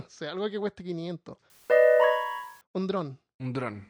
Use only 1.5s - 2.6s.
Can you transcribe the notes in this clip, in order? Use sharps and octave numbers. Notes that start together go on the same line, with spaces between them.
B4 D5 D#5
A#5 B5 C#6 G#6